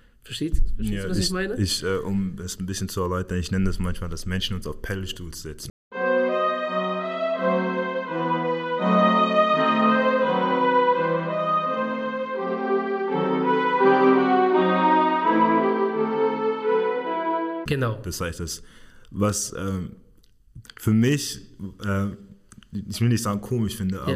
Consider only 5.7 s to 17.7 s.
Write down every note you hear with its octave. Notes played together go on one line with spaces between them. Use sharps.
F#3 B3 C5
D#5
F#3 C4
E5
F#3 A3 C4 C5
E3 B3 B4
B4
F#3 A3 C4 D#5
D#3 A3 C4
C5
D#3 F#3 C4 B4
E3 G3 C4 C5
D#5
D#3 A3 C4 C5
F#3 A3 C4 G4
D#3 F#3 C4 A4
B4
D#3 G3 C4 G4
F#4
F#3 C4 D#4
E3 A3 C4 E4
G4
D#3 A3 C4 A4
F#3 C4 B4
E4